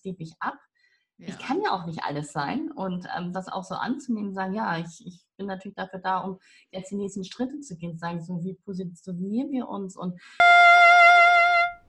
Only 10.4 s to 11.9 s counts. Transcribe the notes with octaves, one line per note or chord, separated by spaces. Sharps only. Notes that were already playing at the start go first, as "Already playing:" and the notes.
Already playing: F5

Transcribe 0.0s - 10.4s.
gebe ich ab. Ja. Ich kann ja auch nicht alles sein und ähm, das auch so anzunehmen, sagen, ja, ich, ich bin natürlich dafür da, um jetzt die nächsten Schritte zu gehen, sagen, so wie positionieren wir uns und